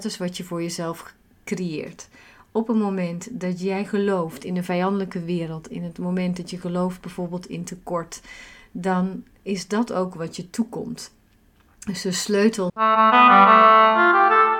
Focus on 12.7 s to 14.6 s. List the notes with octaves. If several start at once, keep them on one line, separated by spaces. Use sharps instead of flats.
A3
A3
B3
G3
A3
F4
G4
A4